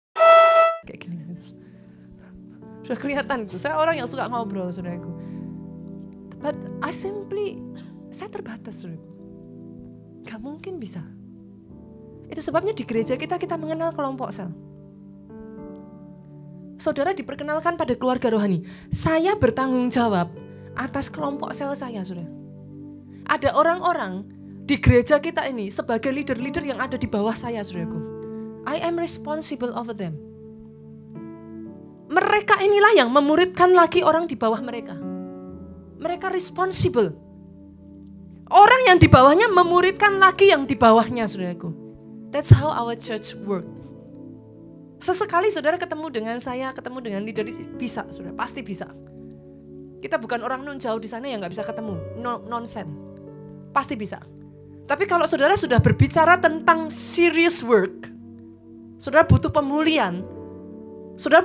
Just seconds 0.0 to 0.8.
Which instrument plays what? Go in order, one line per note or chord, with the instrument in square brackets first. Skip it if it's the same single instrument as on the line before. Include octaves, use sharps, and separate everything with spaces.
[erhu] E5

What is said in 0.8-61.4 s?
kayak gini. Sudah kelihatan. Saya orang yang suka ngobrol saudaraku. But I simply, saya terbatas. Gak mungkin bisa. Itu sebabnya di gereja kita kita mengenal kelompok sel. Saudara diperkenalkan pada keluarga rohani. Saya bertanggung jawab atas kelompok sel saya, saudara. Ada orang-orang di gereja kita ini sebagai leader-leader yang ada di bawah saya, saudaraku. I am responsible over them. Mereka inilah yang memuridkan lagi orang di bawah mereka. Mereka responsible. Orang yang di bawahnya memuridkan lagi yang di bawahnya, saudaraku. That's how our church work. Sesekali saudara ketemu dengan saya, ketemu dengan leader, bisa, saudara, pasti bisa. Kita bukan orang nun jauh di sana yang nggak bisa ketemu, no, nonsense. Pasti bisa. Tapi kalau saudara sudah berbicara tentang serious work, saudara butuh pemulihan, saudara